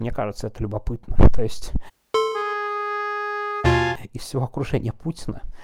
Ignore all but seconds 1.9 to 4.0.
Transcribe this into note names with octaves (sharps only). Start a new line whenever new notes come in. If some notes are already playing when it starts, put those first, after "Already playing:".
A4 C6
G#4
D#2 B2 F4 F5 G#5 A5